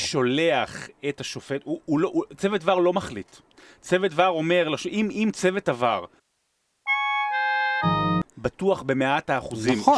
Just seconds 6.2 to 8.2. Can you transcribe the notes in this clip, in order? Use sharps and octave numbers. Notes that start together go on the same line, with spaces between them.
G#5 C#6
C5
G#1 F3 D#5 A#5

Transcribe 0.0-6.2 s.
שולח את השופט, הוא, הוא לא, הוא, צוות ור לא מחליט. צוות ור אומר, לש... אם, אם צוות עבר